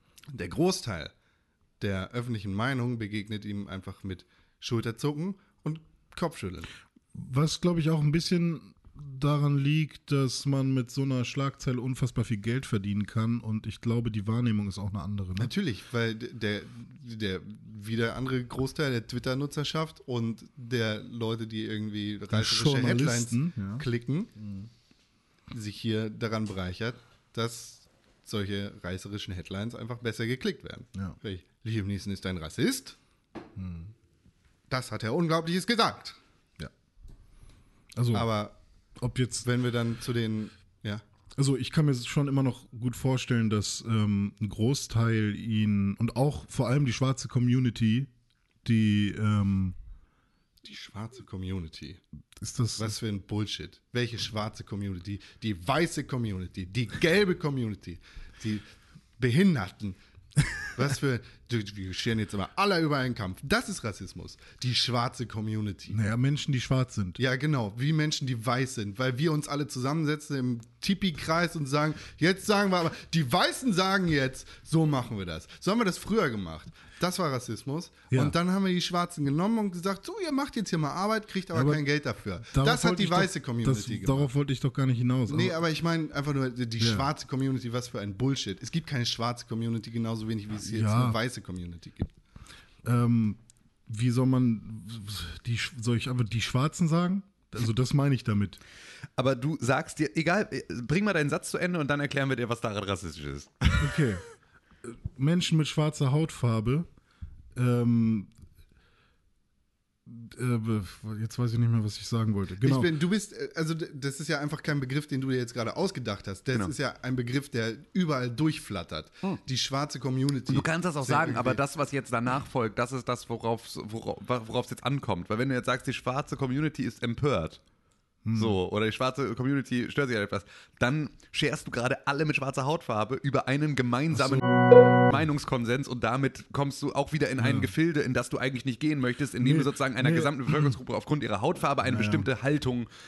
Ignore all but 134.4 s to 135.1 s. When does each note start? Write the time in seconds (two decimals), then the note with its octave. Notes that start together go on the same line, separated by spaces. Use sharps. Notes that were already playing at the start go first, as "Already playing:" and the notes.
Already playing: B2 F#3 B3 F#4
134.71 B4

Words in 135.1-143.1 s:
Meinungskonsens und damit kommst du auch wieder in ein Gefilde, in das du eigentlich nicht gehen möchtest, indem Nee, du sozusagen einer nee. gesamten Bevölkerungsgruppe aufgrund ihrer Hautfarbe eine bestimmte Haltung